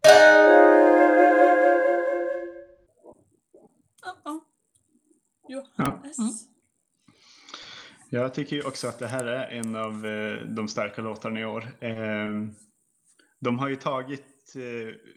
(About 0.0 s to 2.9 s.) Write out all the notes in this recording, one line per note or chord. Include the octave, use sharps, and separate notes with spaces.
D#4 G#4 D5 F#5
F4 C5 C#5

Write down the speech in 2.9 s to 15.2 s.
Ja, -oh. Johannes. Mm. Jag tycker också att det här är en av eh, de starka låtarna i år. Eh, de har ju tagit eh,